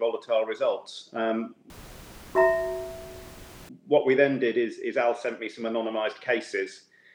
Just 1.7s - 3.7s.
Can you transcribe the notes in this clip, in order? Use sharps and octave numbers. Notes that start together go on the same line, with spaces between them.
F#4 E5 A#5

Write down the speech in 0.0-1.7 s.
volatile results. Um,